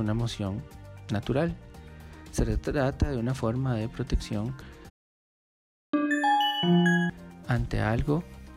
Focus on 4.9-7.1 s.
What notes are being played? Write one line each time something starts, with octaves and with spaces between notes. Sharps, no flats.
D4
A6
G#5
F#7
F3
G#6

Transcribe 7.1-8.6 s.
ante algo